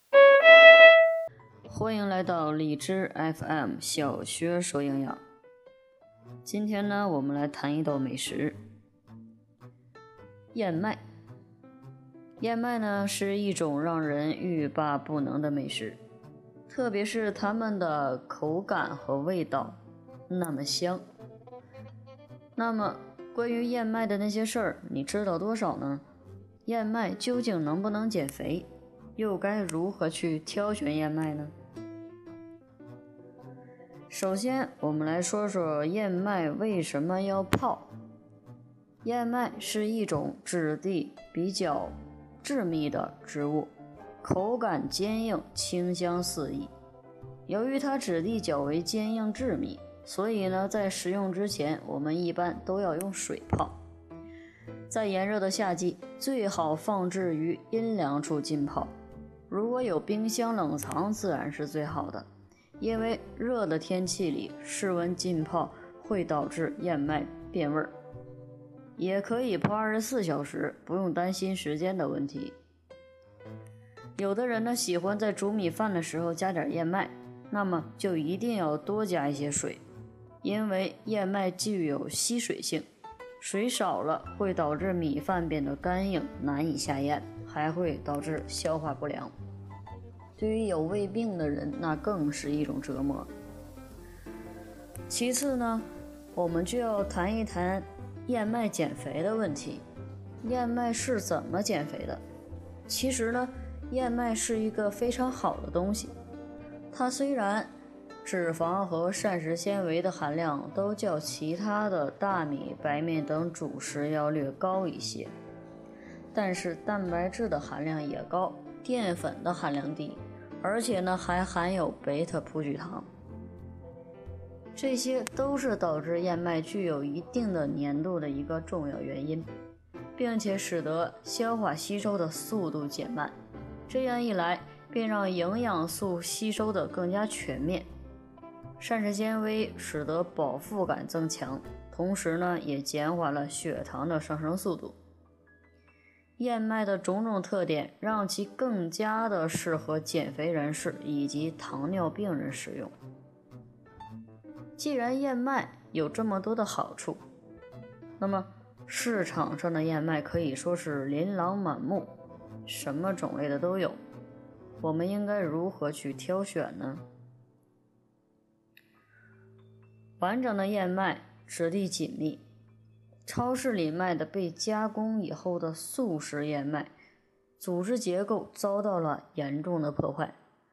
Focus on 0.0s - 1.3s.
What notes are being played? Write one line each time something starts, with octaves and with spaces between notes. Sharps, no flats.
C#5
E5